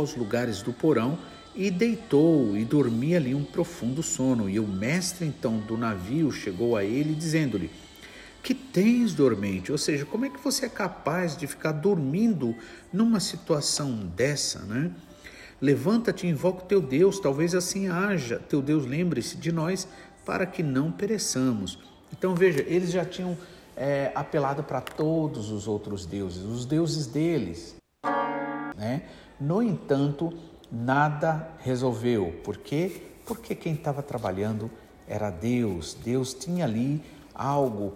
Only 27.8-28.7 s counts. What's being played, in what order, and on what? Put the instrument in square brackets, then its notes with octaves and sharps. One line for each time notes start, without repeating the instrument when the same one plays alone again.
[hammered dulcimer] D3 A#3 C#4 G5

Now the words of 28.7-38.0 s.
né? No entanto, nada resolveu. Por quê? Porque quem estava trabalhando era Deus. Deus tinha ali algo